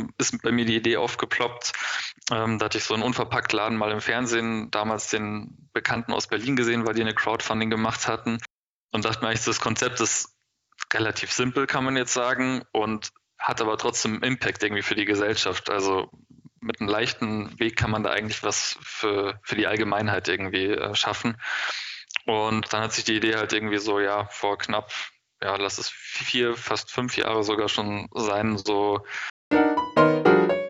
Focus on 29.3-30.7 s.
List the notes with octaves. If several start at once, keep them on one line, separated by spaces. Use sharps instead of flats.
D4 D#4 A#4 F#5
B5
D#3 B3 A#4 C#5 D#5 C6
F3 G3 D4 F#4 G#4 A#4
C#5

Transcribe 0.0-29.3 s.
ist bei mir die Idee aufgeploppt. Ähm, da hatte ich so einen Unverpacktladen mal im Fernsehen, damals den Bekannten aus Berlin gesehen, weil die eine Crowdfunding gemacht hatten und dachte mir eigentlich, das Konzept ist relativ simpel, kann man jetzt sagen, und hat aber trotzdem Impact irgendwie für die Gesellschaft. Also mit einem leichten Weg kann man da eigentlich was für, für die Allgemeinheit irgendwie äh, schaffen. Und dann hat sich die Idee halt irgendwie so, ja, vor knapp, ja, lass es vier, fast fünf Jahre sogar schon sein, so